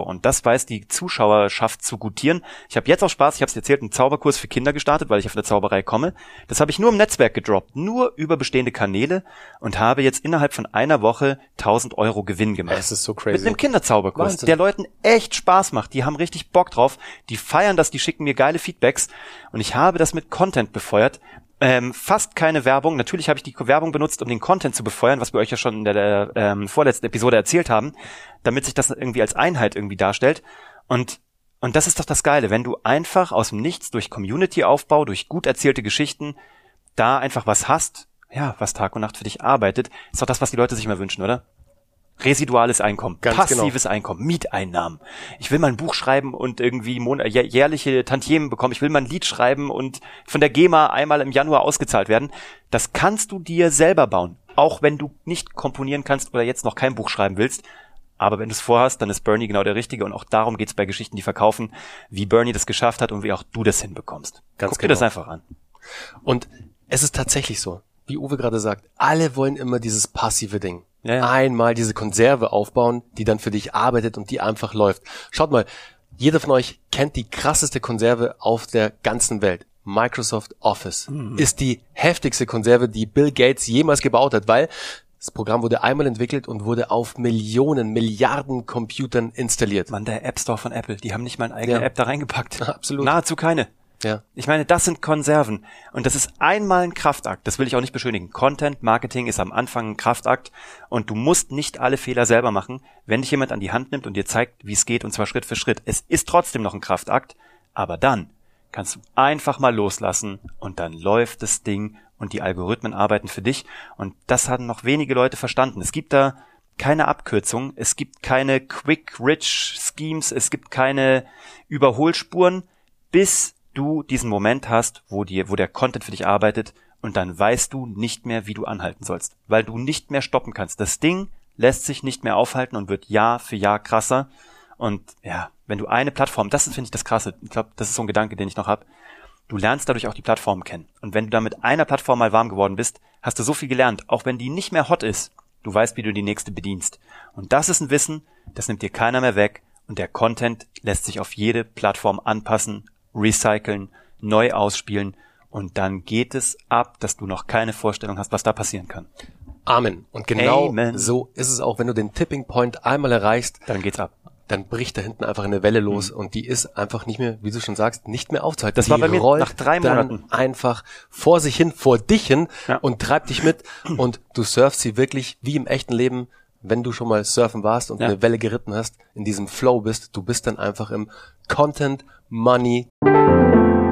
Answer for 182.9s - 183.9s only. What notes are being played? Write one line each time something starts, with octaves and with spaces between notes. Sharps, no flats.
D3 G4
A4
F2 C4
B3
F3 A3